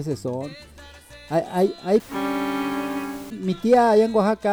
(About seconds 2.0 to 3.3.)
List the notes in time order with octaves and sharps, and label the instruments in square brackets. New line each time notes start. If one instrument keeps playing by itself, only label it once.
[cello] D3 C#4 [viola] G3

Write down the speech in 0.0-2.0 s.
ese son. Hay, hay,